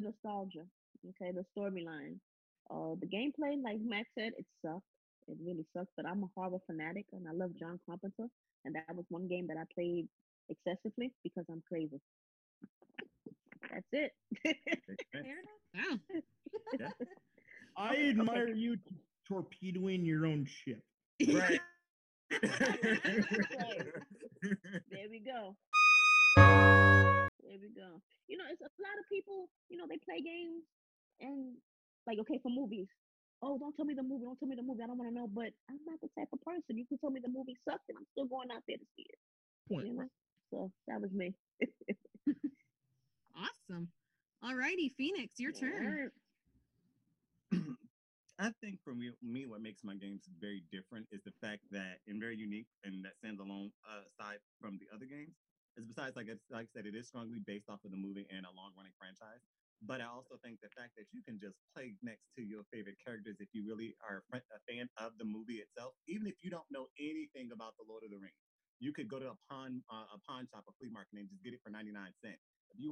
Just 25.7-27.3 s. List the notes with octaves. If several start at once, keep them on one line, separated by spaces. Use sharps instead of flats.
D#6
G2 C#5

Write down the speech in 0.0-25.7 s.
nostalgia. Okay. The storyline. Uh, the gameplay, like Max said, it sucked. It really sucked. But I'm a horror fanatic, and I love John Carpenter. And that was one game that I played excessively because I'm crazy. That's it. Fair enough. Wow. I admire you t- torpedoing your own ship. right. there we go.